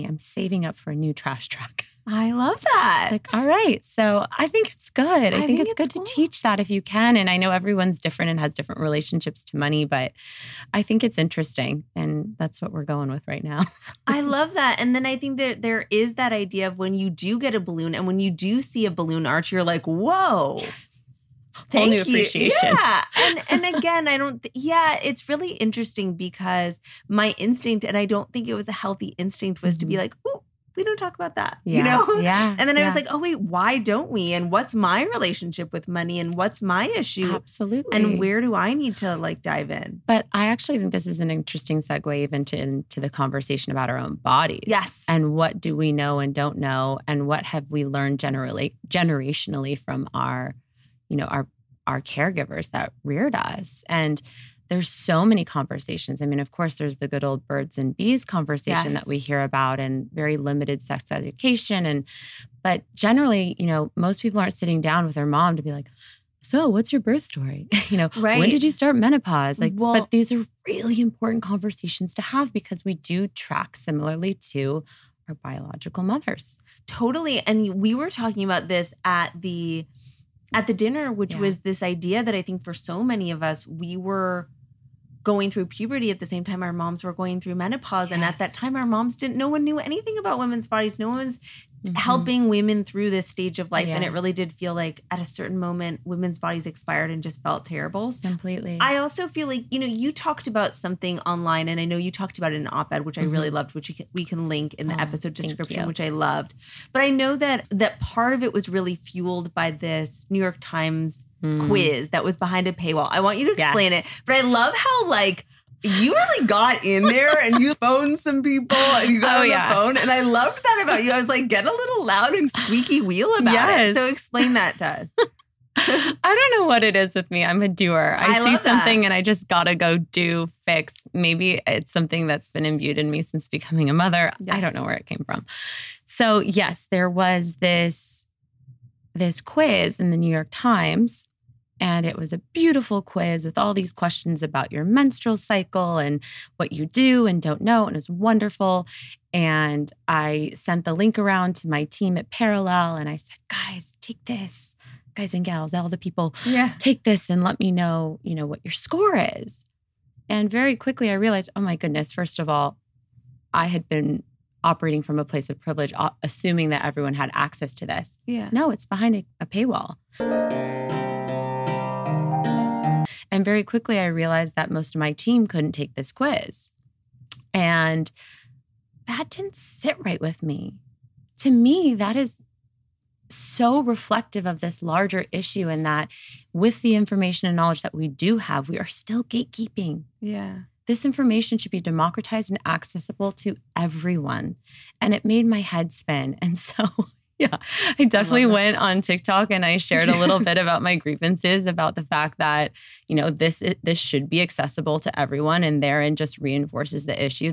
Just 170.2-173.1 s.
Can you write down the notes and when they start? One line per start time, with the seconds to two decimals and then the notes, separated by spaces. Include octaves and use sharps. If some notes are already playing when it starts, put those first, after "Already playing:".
Already playing: A#3 D4 A4 A#4 C5
170.31 D#5
170.50 C3
170.89 G3 C4 G4
171.28 C3
171.67 G3 C4 G4
172.05 D#3 F5
172.31 G5
172.44 A#3 D4
172.57 F5
172.83 D#3 G5